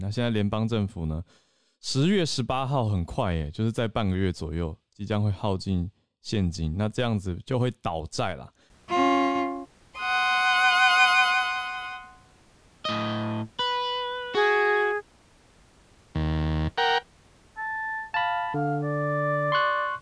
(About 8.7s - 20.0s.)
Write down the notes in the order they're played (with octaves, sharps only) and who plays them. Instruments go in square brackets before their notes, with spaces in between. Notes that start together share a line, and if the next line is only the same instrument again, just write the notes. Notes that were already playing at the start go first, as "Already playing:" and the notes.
[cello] C#4 F4
[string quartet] F#5 C6 D#6
[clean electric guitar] A2 D#5
B4
[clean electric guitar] F#4 [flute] G#4
[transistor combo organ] D#2
A#4 F#5 G5
[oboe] A5
[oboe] F5 [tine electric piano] A5 B5
[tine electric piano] D3 [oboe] F5
[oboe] D5
[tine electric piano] C6 C#6 F#6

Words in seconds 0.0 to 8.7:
那现在联邦政府呢？十月十八号很快耶，就是在半个月左右，即将会耗尽现金。那这样子就会倒债啦。